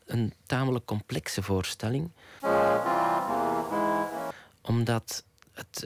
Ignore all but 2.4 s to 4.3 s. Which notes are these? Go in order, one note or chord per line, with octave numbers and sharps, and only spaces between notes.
A#2 F3 G#3 C#4
C3 E3 G3 C4 F4
E2 C3 E3 A#3
G#2 E3 G#3 E4
E3 A#3 C#4